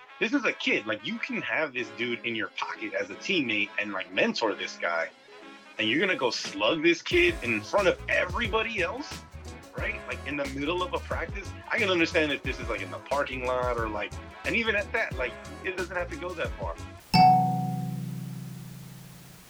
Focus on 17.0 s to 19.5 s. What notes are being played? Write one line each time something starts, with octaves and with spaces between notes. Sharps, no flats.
C3 E3 F#3 F#5 A5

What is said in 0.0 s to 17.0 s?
This is a kid. Like you can have this dude in your pocket as a teammate and like mentor this guy, and you're gonna go slug this kid in front of everybody else, right? Like in the middle of a practice. I can understand if this is like in the parking lot or like, and even at that, like it doesn't have to go that far.